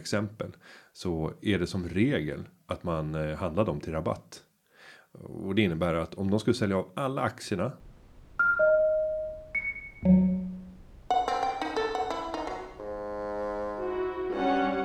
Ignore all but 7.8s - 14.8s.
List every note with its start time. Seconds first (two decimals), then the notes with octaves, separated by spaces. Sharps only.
8.39 F6
8.59 D#5
9.55 C#7
10.02 D#2 F#3
11.10 F#5
11.28 C4
11.43 G5
11.61 D#4
11.76 A4
11.95 F#5
12.10 E4
12.34 D#4
12.47 F#3
12.79 G#2
13.79 E4 F#4
14.32 G2 G3 C#4 F#5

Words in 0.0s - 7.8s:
exempel. Så är det som regel att man eh, handlar dem till rabatt. Och det innebär att om de skulle sälja av alla aktierna